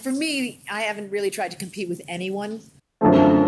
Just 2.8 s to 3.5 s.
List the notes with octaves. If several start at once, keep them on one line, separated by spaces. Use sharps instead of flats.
F#2 D3 F3 A3 C4